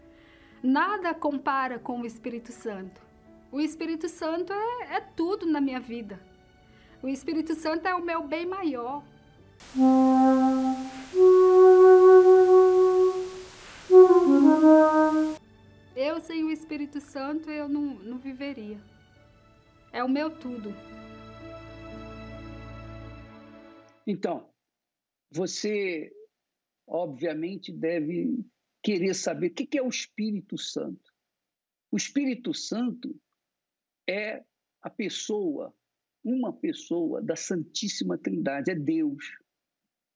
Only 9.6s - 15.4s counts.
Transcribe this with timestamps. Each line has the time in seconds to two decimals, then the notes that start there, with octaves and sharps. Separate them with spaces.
9.75 C4
11.14 F#4
13.90 F#4
14.07 F4
14.25 C#4
14.42 D#4
14.60 D#4